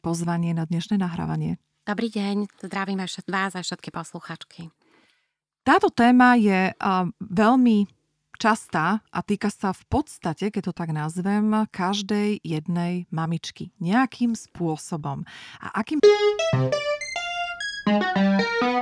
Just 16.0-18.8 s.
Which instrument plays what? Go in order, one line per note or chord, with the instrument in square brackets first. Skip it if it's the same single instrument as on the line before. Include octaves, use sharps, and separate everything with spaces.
[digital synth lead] G#4
E5
C3
D5
C7
F5
G#6
G#3
F#4
G3
A#4
B3